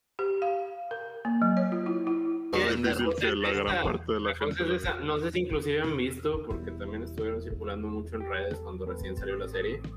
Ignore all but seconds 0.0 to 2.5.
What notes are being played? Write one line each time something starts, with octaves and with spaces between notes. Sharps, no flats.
G4
F5
A#4
A#3
F#3
C#5
F4
E4
E4